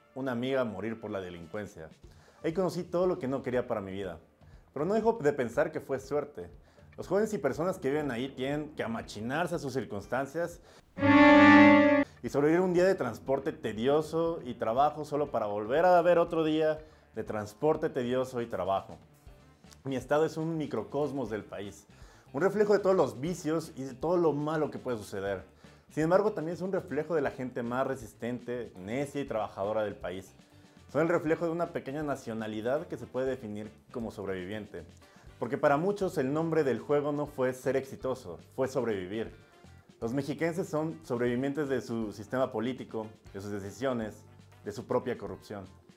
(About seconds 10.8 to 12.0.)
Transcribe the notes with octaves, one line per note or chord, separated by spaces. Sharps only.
G#2 C#4 D4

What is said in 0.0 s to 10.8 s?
una amiga morir por la delincuencia. Ahí conocí todo lo que no quería para mi vida. Pero no dejo de pensar que fue suerte. Los jóvenes y personas que viven ahí tienen que amachinarse a sus circunstancias